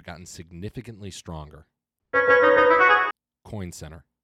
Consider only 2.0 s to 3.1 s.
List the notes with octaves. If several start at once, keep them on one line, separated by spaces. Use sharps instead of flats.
C#4 B4
C#4 B4
D#4 C#5
D#4 B4
E4
F#4
G#4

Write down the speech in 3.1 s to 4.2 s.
Coin Center,